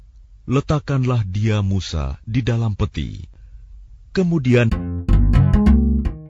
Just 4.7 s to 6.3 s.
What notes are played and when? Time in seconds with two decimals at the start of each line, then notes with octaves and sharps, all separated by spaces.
4.71 F2
5.08 G1 D#2
5.33 F#2 C#3
5.53 G#3
5.66 C#2 A#3
6.05 D#3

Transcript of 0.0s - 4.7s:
letakkanlah dia Musa di dalam peti, kemudian